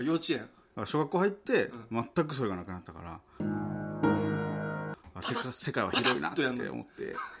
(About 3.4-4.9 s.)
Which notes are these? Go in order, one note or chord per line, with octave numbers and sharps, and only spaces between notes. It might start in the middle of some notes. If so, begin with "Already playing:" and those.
Already playing: A#1 G#2 D#3
G#1 G#2 D#3 A#4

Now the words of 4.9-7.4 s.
あ世界世界は広いなって思って。